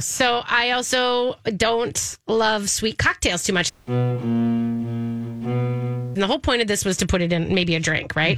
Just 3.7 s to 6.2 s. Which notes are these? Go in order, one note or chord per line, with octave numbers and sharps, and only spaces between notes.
B2
A#2
A#2
B2